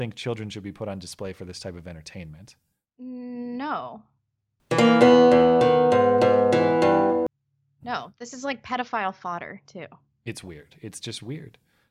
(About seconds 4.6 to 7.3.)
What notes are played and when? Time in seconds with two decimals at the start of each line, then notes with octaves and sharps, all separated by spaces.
4.71 E3
4.78 A#3
5.01 E2 B3
5.31 E2
5.61 D#3
5.92 G#2
6.21 G#2
6.52 E3
6.82 G2